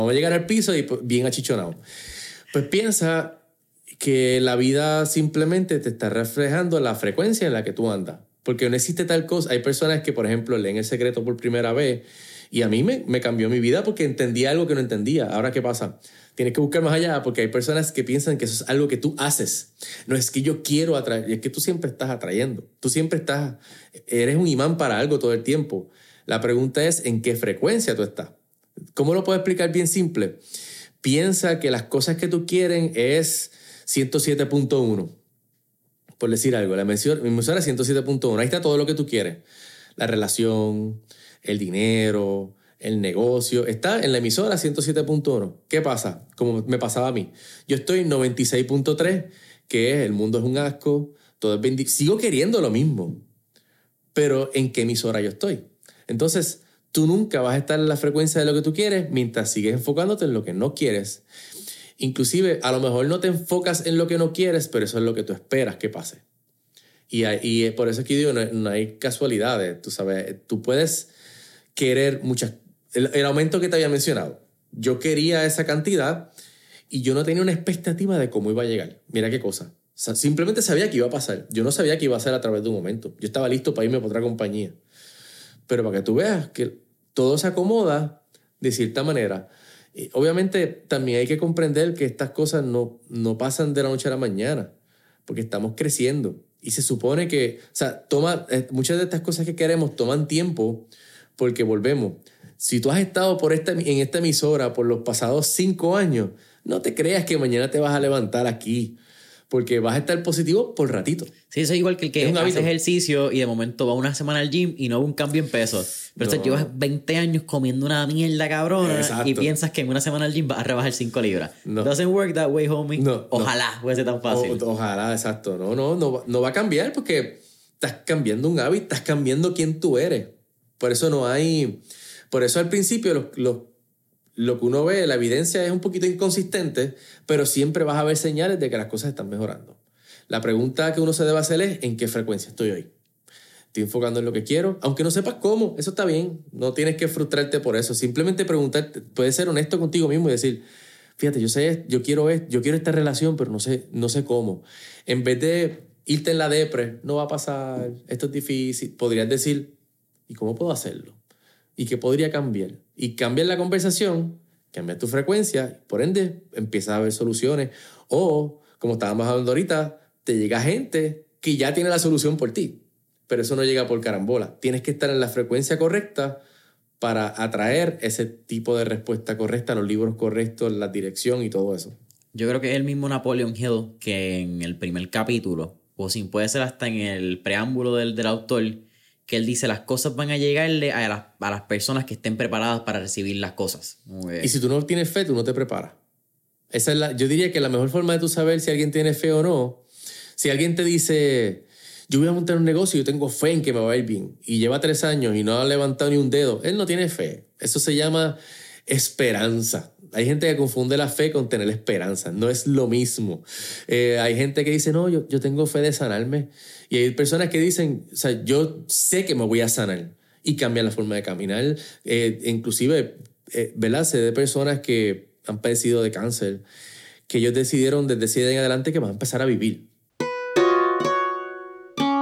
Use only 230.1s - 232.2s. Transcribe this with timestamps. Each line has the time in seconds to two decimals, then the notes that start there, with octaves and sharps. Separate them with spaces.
230.20 B4
230.56 F4 F#4 C#5 D#5
231.00 C#5 F#5
231.97 C#4 D6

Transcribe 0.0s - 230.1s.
Vamos a llegar al piso y pues, bien achichonado. Pues piensa que la vida simplemente te está reflejando la frecuencia en la que tú andas. Porque no existe tal cosa. Hay personas que, por ejemplo, leen el secreto por primera vez y a mí me, me cambió mi vida porque entendí algo que no entendía. Ahora, ¿qué pasa? Tienes que buscar más allá porque hay personas que piensan que eso es algo que tú haces. No es que yo quiero atraer, es que tú siempre estás atrayendo. Tú siempre estás, eres un imán para algo todo el tiempo. La pregunta es en qué frecuencia tú estás. ¿Cómo lo puedo explicar bien simple? Piensa que las cosas que tú quieres es 107.1. Por decir algo, la emisora, mi emisora es 107.1. Ahí está todo lo que tú quieres. La relación, el dinero, el negocio. Está en la emisora 107.1. ¿Qué pasa? Como me pasaba a mí. Yo estoy en 96.3, que es el mundo es un asco, todo es Sigo queriendo lo mismo pero ¿en qué emisora yo estoy? Entonces, tú nunca vas a estar en la frecuencia de lo que tú quieres mientras sigues enfocándote en lo que no quieres. Inclusive, a lo mejor no te enfocas en lo que no quieres, pero eso es lo que tú esperas que pase. Y, por eso es que digo, no, hay casualidades, tú sabes, tú puedes querer muchas... El, el aumento que te había mencionado, yo quería esa cantidad y yo no tenía una expectativa de cómo iba a llegar. Mira qué cosa. Simplemente sabía que iba a pasar. Yo no sabía que iba a ser a través de un momento. Yo estaba listo para irme para otra compañía. Pero para que tú veas que todo se acomoda de cierta manera. Y obviamente también hay que comprender que estas cosas no, no pasan de la noche a la mañana, porque estamos creciendo. Y se supone que, o sea, toma, eh, muchas de estas cosas que queremos toman tiempo porque volvemos. Si tú has estado por esta, en esta emisora por los pasados cinco años, no te creas que mañana te vas a levantar aquí, porque vas a estar positivo por ratito. Sí, eso es igual que el que Es hace ejercicio y de momento va una semana al gym y no hubo un cambio en peso. Pero No. entonces llevas 20 años comiendo una mierda cabrona Exacto. y piensas que en una semana al gym vas a rebajar 5 libras. No. Doesn't work that way, homie. No, no. Ojalá fuese tan fácil. O- ojalá, exacto. No, no, no, va- no va a cambiar porque estás cambiando un hábito, estás cambiando quién tú eres. Por eso no hay. Por eso al principio los- los- lo que uno ve, la evidencia es un poquito inconsistente, pero siempre vas a ver señales de que las cosas están mejorando. La pregunta que uno se debe hacer es: ¿en qué frecuencia estoy hoy? Estoy enfocando en lo que quiero, aunque no sepas cómo, eso está bien. No tienes que frustrarte por eso. Simplemente preguntarte, puedes ser honesto contigo mismo y decir, fíjate, yo sé, yo quiero, es- yo quiero esta relación, pero no sé, no sé cómo. En vez de irte en la depre, no va a pasar, esto es difícil, podrías decir, ¿y cómo puedo hacerlo? ¿Y qué podría cambiar? Y cambiar la conversación, cambiar tu frecuencia, por ende empiezas a ver soluciones. O, como estábamos hablando ahorita, te llega gente que ya tiene la solución por ti, pero eso no llega por carambola. Tienes que estar en la frecuencia correcta para atraer ese tipo de respuesta correcta, los libros correctos, la dirección y todo eso. Yo creo que es el mismo Napoleon Hill que en el primer capítulo, o sin puede ser hasta en el preámbulo del, del autor, que él dice las cosas van a llegarle a las, a las personas que estén preparadas para recibir las cosas. Y si tú no tienes fe, tú no te preparas. Esa es la, yo diría que la mejor forma de tú saber si alguien tiene fe o no, si alguien te dice, yo voy a montar un negocio y yo tengo fe en que me va a ir bien, y lleva tres años y no ha levantado ni un dedo, él no tiene fe. Eso se llama esperanza. Hay gente que confunde la fe con tener esperanza. No es lo mismo. Eh, hay gente que dice, no, yo, yo tengo fe de sanarme. Y hay personas que dicen, o sea, yo sé que me voy a sanar. Y cambian la forma de caminar. Eh, inclusive, eh, ¿verdad? Sé de personas que han padecido de cáncer, que ellos decidieron desde ese día en adelante que van a empezar a vivir.